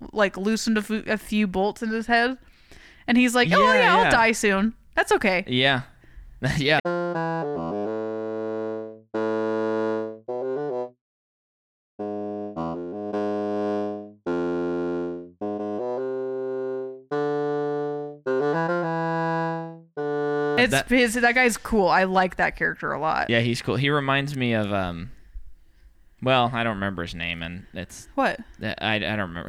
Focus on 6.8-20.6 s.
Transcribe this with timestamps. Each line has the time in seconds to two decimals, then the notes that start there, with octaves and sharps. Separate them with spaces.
6.85 F3
7.15 E3
7.43 D3
7.57 E2
7.72 G#2
7.85 A2
9.14 A2
10.28 B2
10.42 C3
10.56 D3
10.70 B2
11.99 G#2
12.56 E2
12.75 F2
12.93 G#2
13.13 G#2
14.27 F2
15.41 G#2
15.59 G#2
15.79 B2
15.98 C3
17.12 D3
18.26 C3
18.40 D3
18.54 E3
18.68 F3
18.83 E3
19.97 D3